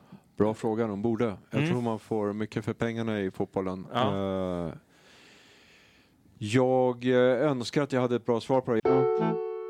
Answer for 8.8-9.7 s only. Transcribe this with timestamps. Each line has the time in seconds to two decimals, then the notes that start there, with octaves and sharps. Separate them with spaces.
8.85 C3 F#4 A4
9.18 E3 A3